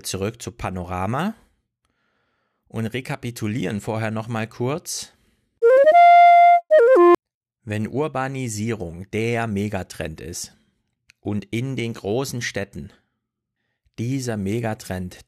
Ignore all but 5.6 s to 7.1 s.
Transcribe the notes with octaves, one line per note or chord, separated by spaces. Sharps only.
A#4
C5
C#5
D#5
F5
D#5
A#4
C5
F4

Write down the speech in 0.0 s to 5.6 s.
zurück zu Panorama und rekapitulieren vorher nochmal kurz,